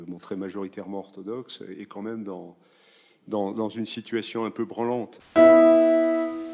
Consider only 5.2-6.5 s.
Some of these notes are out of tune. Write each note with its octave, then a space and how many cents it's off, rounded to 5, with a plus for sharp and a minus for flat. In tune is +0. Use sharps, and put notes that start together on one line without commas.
B3 +0 E4 -15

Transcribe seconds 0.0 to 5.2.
très majoritairement orthodoxe, est quand même dans dans, une situation un peu branlante.